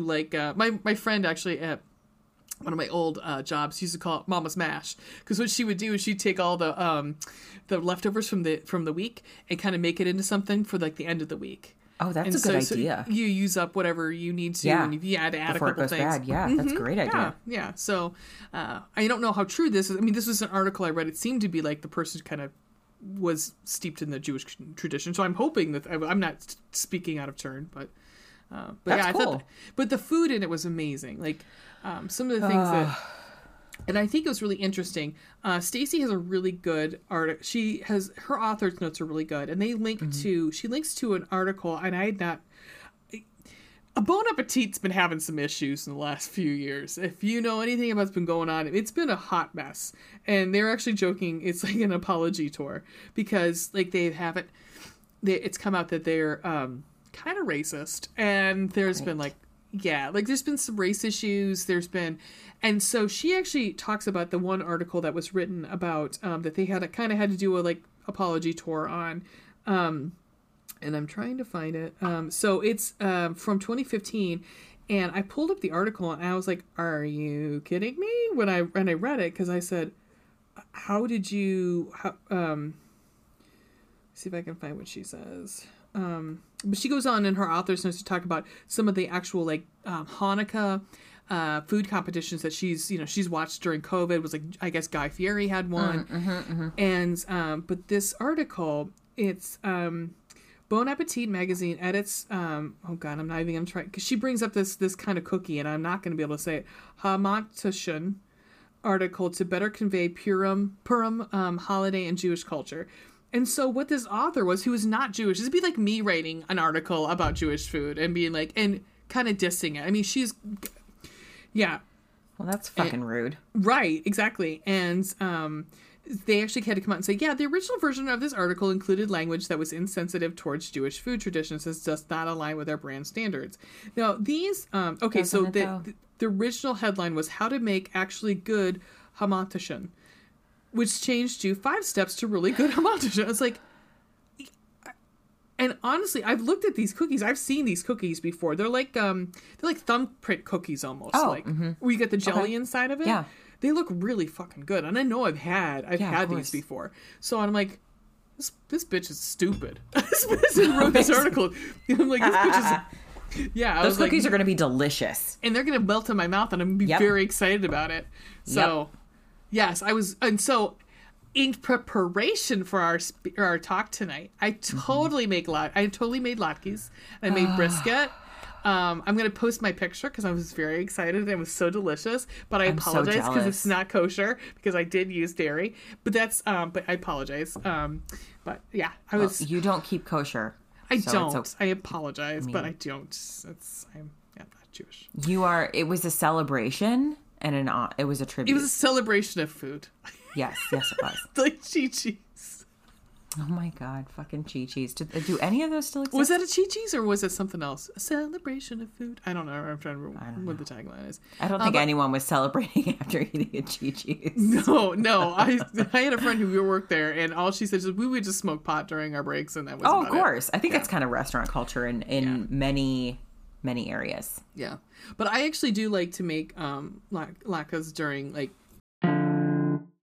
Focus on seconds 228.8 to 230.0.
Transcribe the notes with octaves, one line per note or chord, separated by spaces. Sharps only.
D3 F3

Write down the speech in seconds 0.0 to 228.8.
like uh, my my friend actually at one of my old uh, jobs used to call it Mama's Mash because what she would do is she'd take all the um the leftovers from the from the week and kind of make it into something for like the end of the week. Oh, that's And a good so- so idea. you use up whatever you need to, Yeah. and if you had to add Before a couple things. bad. Yeah, that's a great idea. yeah. So uh, I don't know how true this is. I mean, this was an article I read. It seemed to be like the person kind of was steeped in the Jewish tradition. So I'm hoping that I'm not speaking out of turn, but Uh, but That's yeah, I cool. thought, but the food in it was amazing. Like um, some of the things that, and I think it was really interesting. Uh, Stacey has a really good art. She has her author's notes are really good, and they link Mm-hmm. to she links to an article, and I had not. A Bon Appetit's been having some issues in the last few years. If you know anything about what's been going on, it's been a hot mess. And they're actually joking it's like an apology tour because like they haven't they, it's come out that they're um, kind of racist, and there's been like, yeah, like there's been some race issues. There's been, and so she actually talks about the one article that was written about um, that they had a kind of had to do a like apology tour on. Um, and I'm trying to find it. Um, so it's um, from 2015, and I pulled up the article and I was like, "Are you kidding me?" When I when I read it, because I said, "How did you?" How, um, see if I can find what she says. Um, but she goes on in her author's notes to talk about some of the actual like um, Hanukkah uh, food competitions that she's you know she's watched during COVID. Was like I guess Guy Fieri had one, and um, but this article it's um, Bon Appetit magazine edits. Um, oh God, I'm not even gonna try because she brings up this this kind of cookie, and I'm not gonna be able to say it. Hamantashen article to better convey Purim, Purim um, holiday and Jewish culture. And so, what this author was, who was not Jewish, this would be like me writing an article about Jewish food and being like, and kind of dissing it. I mean, she's, yeah, Well, that's fucking rude. Right, exactly. And um, they actually had to come out and say, yeah, the original version of this article included language that was insensitive towards Jewish food traditions as does not align with our brand standards. Now, these, um, okay, so Doesn't it, the, the, the original headline was how to make actually good hamantashen, which changed to five steps to really good hamantashen. It's like, and honestly, I've looked at these cookies. I've seen these cookies before. They're like um, they're like thumbprint cookies almost. Oh, like where you get the jelly Okay. inside of it. Yeah. they look really fucking good. And I know I've had I've Yeah, had these before. So I'm like, this this bitch is stupid. this bitch wrote this article. I'm like, this bitch is. Yeah, I Those was like, cookies are going to be delicious. and they're gonna melt in my mouth, and I'm gonna be Yep. very excited about it. So, yes, I was, and so in preparation for our our talk tonight, I Mm-hmm. totally make lot. I totally made latkes. I made brisket. Um, I'm gonna post my picture because I was very excited. and It was so delicious, but I I'm apologize because jealous. it's not kosher because I did use dairy. But that's um, but I apologize. Um, but yeah, I was. You don't keep kosher. I so don't. it's I apologize, but I don't. It's I'm yeah, not Jewish. You are. It was a celebration and an. hon- It was a tribute. It was a celebration of food, yes, yes, it was. like Chi Chi's. Oh my god, fucking Chi Chi's. Do, uh, do any of those still exist? Was that a Chi Chi's or was it something else? A celebration of food? I don't know. I'm trying to remember what the tagline is. I don't uh, think anyone was celebrating after eating a Chi Chi's. No, no. I I had a friend who worked there, and all she said is we would just smoke pot during our breaks, and that was Oh, of it. course. I think that's kind of restaurant culture in in many many areas. Yeah, but I actually do like to make um latkes during like